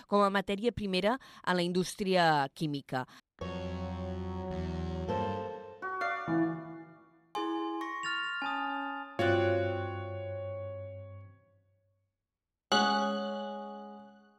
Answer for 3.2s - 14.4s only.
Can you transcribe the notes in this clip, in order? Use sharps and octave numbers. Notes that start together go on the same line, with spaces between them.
F2 F#3 C#5
E2
G2 A#3 A4 C5
F#4
D5 F5
E3
E4 G#4 G#5 C6
C#6 A#6
F6 A6 F7
C#4 G#5 A5 D#6
G2 C4 F4 F#4 C#5 D5 F#6
G#3 C#4 F#5 G#5 D#6 F#6